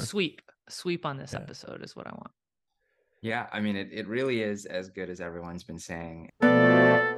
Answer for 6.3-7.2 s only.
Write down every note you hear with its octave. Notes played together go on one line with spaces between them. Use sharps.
B2 F3 A3 B3 A4 D5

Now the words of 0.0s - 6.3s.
sweep, sweep on this Yeah. episode is what I want. Yeah, I mean, it, it really is as good as everyone's been saying.